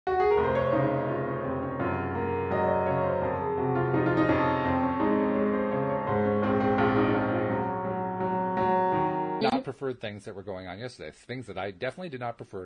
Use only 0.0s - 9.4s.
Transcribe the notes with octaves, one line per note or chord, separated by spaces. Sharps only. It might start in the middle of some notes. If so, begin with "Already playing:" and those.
F#4
G#4
A#4
F1
C5
C#5
C#3 D#4
C#3 F4
C#4
F1 C4
C#4
F#2 F4
A#3
F#3 D#5
D#5
C#3 C#5
C5
F2 A#4
G#4
C3 F#4
F4
F3 D#4
F4
D#4
F2 C#4
F2 C4
C#4
G#3 D#4
C#5
G#3 C#5
C5
C#3 C#5
C#5
G#2 C5
C#4
A#1 C4
C4
A#1 F4
D#4
A#1 C#4
F4
F#3 C#4
F#3
F#3
F#3
D#3 A#4